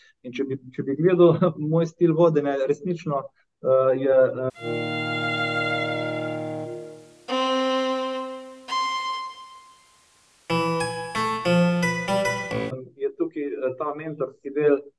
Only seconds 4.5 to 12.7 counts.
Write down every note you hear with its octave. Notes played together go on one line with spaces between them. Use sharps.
A#2 D#3 F5
C4
C6
E3
G#5
A3
F3
B4
G3
B4
A1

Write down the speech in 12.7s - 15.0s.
je tukaj ta mentorski del